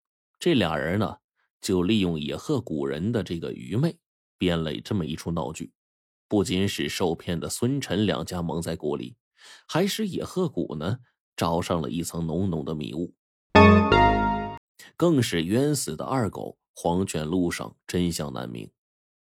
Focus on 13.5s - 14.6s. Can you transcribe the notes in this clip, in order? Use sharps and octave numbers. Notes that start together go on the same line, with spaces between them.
F#2 G#3 A5 C#6 D#6 D#7
G#1 F5 A#5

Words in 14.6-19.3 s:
更使冤死的二狗黄泉路上真相难明。